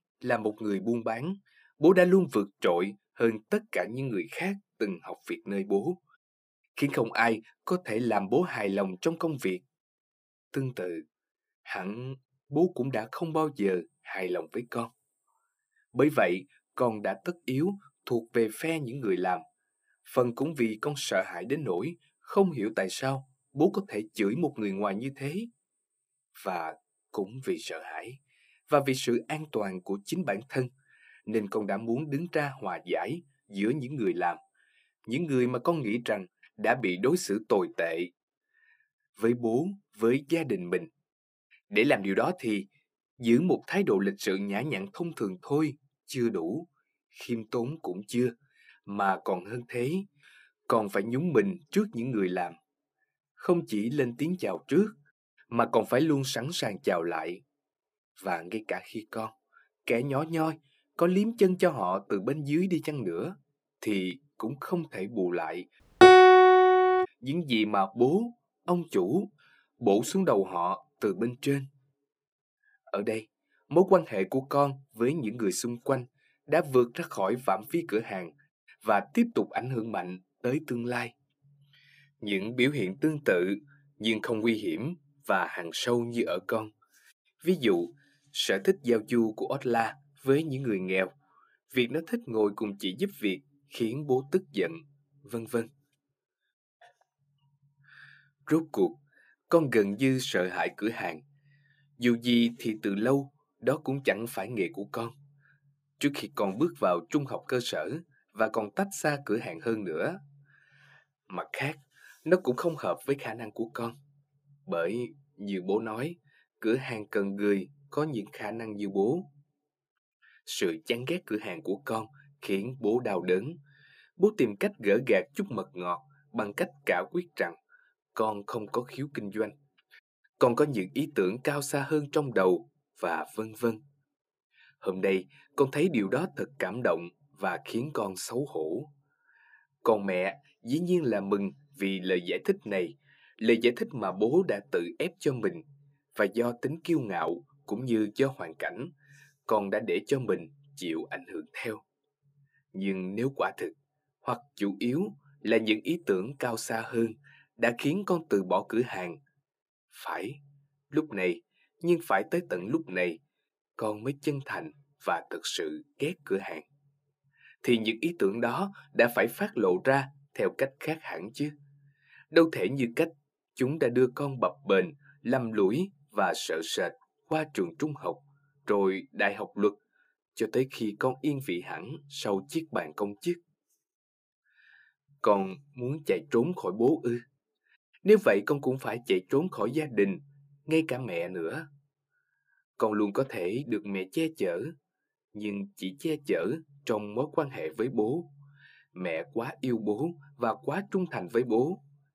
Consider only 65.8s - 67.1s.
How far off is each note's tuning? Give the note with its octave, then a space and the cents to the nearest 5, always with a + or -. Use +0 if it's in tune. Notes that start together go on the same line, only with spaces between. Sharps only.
F#4 +0